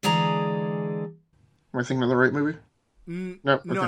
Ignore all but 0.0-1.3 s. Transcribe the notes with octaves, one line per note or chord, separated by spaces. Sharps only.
D3 E3 G#3 G#4 D5 A#5